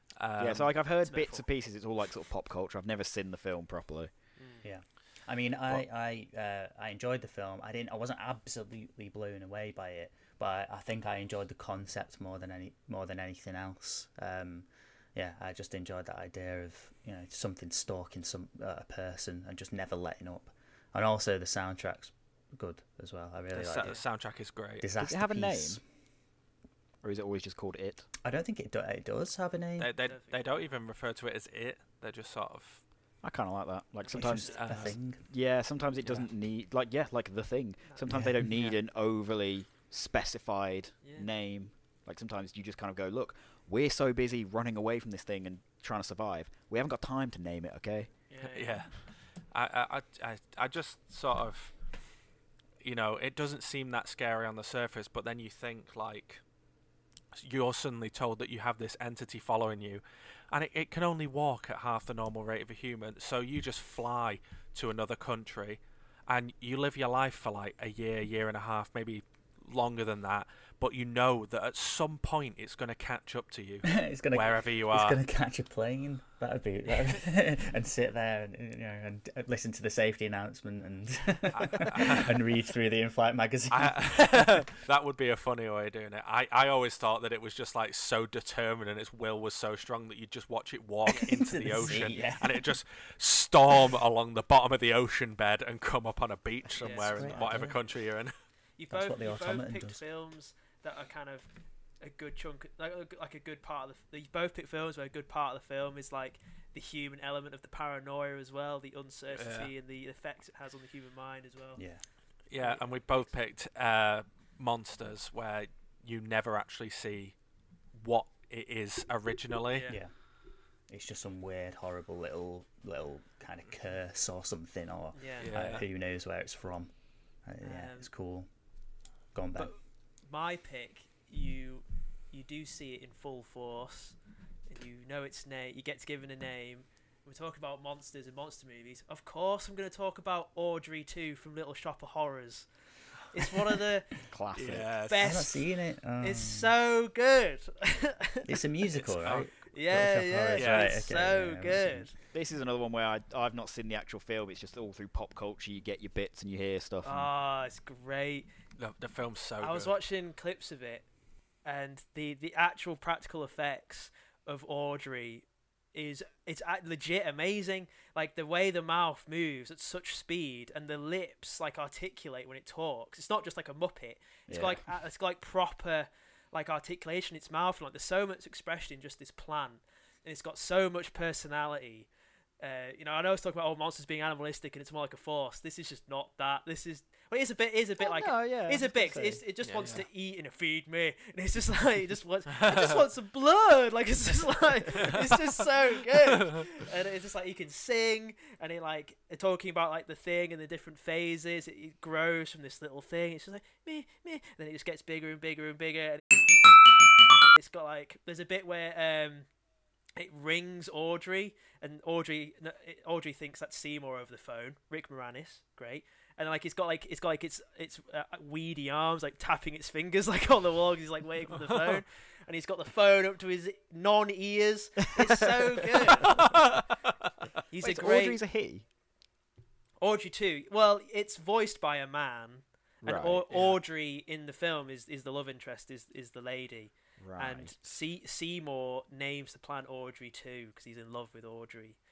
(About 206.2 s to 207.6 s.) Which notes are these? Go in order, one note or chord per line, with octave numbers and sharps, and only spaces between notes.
E7
D7
E6
F#7
D7
F#7
D6
F6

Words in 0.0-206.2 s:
Um, yeah. So like I've heard bits and pieces. It's all like sort of pop culture. I've never seen the film properly. Yeah. I mean, I I uh, I enjoyed the film. I didn't. I wasn't absolutely blown away by it, but I, I think I enjoyed the concept more than any more than anything else. Um, yeah, I just enjoyed that idea of you know something stalking some uh, a person and just never letting up, and also the soundtrack's good as well. I the, really sa- like it. The soundtrack is great. Disaster Does it have a Piece. name? Or is it always just called it? I don't think it, do- it does have a name. They they, don't they don't even refer to it as it. They're just sort of I kind of like that. Like It's sometimes, just a uh, thing. yeah, sometimes it doesn't need like yeah, like the thing. Sometimes Yeah. they don't need Yeah. an overly specified Yeah. name. Like sometimes you just kind of go, look, we're so busy running away from this thing and trying to survive. We haven't got time to name it. Okay. Yeah. yeah. I, I, I, I- I just sort of, you know, it doesn't seem that scary on the surface, but then you think like you're suddenly told that you have this entity following you, and it, it can only walk at half the normal rate of a human. So you just fly to another country, and you live your life for like a year, year and a half, maybe longer than that, but you know that at some point it's going to catch up to you it's gonna wherever you are. It's gonna catch a plane. That'd be, that'd and sit there and you know and uh, listen to the safety announcement and and read through the in-flight magazine. I, that would be a funny way of doing it. I, I always thought that it was just like so determined and its will was so strong that you'd just watch it walk into the, the sea, ocean yeah. and it just storm along the bottom of the ocean bed and come up on a beach somewhere it's a in whatever idea. country you're in. You've That's both, what the you've both picked does. films that are kind of a good chunk, like a, like a good part of the. You've both picked films where a good part of the film is like the human element of the paranoia as well, the uncertainty and the effects it has on the human mind as well. yeah, Yeah, and we both picked uh, monsters where you never actually see what it is originally. Yeah. yeah. It's just some weird, horrible little little kind of curse or something, or Yeah. Yeah. uh, who knows where it's from. Uh, yeah, Um, it's cool. Go on, But my pick, you you do see it in full force, and you know its name. You get given a name. We're talking about monsters and monster movies. Of course, I'm going to talk about Audrey 2 from Little Shop of Horrors. It's one of the. Classic. Yes. I've best- not seen it. Um, it's so good. it's a musical, It's- right? Yeah, yeah, Horrors, Yeah. right, it's okay, so yeah, good. This is another one where I, I've not seen the actual film. It's just all through pop culture. You get your bits and you hear stuff. and- Ah, it's great. The, the film's so I was watching clips of it, and the the actual practical effects of Audrey is it's legit amazing. Like the way the mouth moves at such speed, and the lips like articulate when it talks. It's not just like a muppet. It's Yeah. got like a- it's got like proper like articulation in its mouth. and, Like there's so much expression in just this plant, and it's got so much personality. Uh, you know, I know I was talking about old monsters being animalistic and it's more like a force. This is just not that. This is well, it is a bit, it is a bit Oh, like no, yeah, it's a bit. It's, it just Yeah, wants yeah. to eat and feed me, and it's just like it just wants, it just wants some blood. Like it's just like it's just so good, and it's just like he can sing, and it like talking about like the thing and the different phases. It, it grows from this little thing. It's just like me, me, then it just gets bigger and bigger and bigger, and